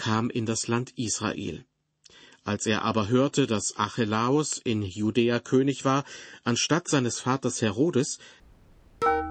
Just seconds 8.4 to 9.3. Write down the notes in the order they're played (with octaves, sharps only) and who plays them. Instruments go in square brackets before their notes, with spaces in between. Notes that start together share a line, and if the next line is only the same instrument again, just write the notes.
[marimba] D#2 E6 [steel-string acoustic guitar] A#4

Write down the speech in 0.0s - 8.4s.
kam in das Land Israel. Als er aber hörte, dass Achelaus in Judäa König war, anstatt seines Vaters Herodes,